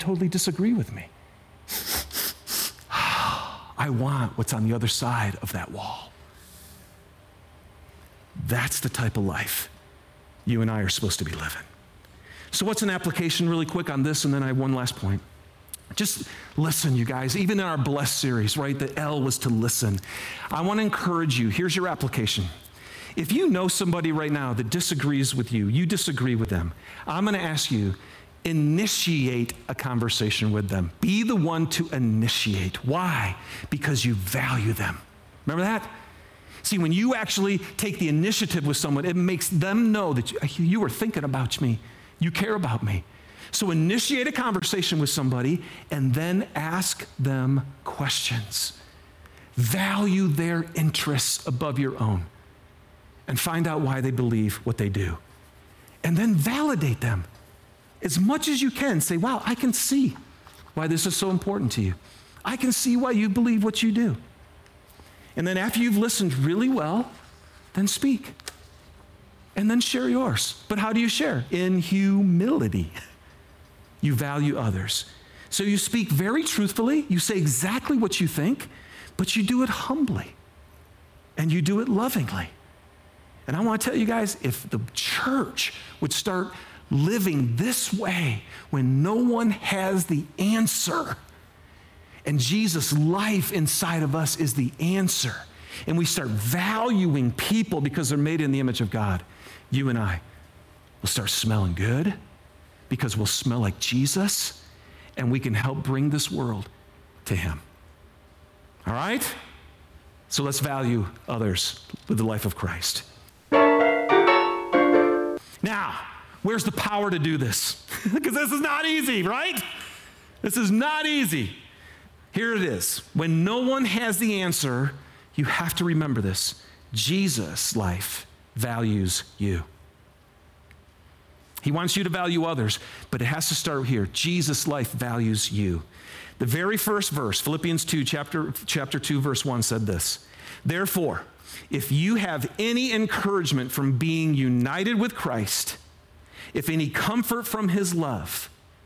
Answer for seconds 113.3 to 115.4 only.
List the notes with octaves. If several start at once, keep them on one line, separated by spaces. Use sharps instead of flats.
D4 A#4 C#5 E5 A5
B4 E5 F5
F4 G4 A4 F#5 A#5 D6
C#5 A5 A#5 C#6 E6
D4 F4 C5 F5 C#6
F4 A4 C5 D5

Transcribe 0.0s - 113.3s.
totally disagree with me. I want what's on the other side of that wall. That's the type of life you and I are supposed to be living. So, what's an application, really quick, on this? And then I have one last point. Just listen, you guys. Even in our Blessed series, right? The L was to listen. I want to encourage you. Here's your application. If you know somebody right now that disagrees with you, you disagree with them, I'm going to ask you initiate a conversation with them. Be the one to initiate. Why? Because you value them. Remember that? See, when you actually take the initiative with someone, it makes them know that you, you are thinking about me. You care about me. So initiate a conversation with somebody and then ask them questions. Value their interests above your own and find out why they believe what they do. And then validate them as much as you can. Say, wow, I can see why this is so important to you. I can see why you believe what you do. And then after you've listened really well, then speak and then share yours. But how do you share? In humility. You value others. So you speak very truthfully, you say exactly what you think, but you do it humbly and you do it lovingly. And I want to tell you guys if the church would start living this way when no one has the answer, and Jesus' life inside of us is the answer, and we start valuing people because they're made in the image of God, you and I will start smelling good because we'll smell like Jesus and we can help bring this world to Him. All right? So let's value others with the life of Christ.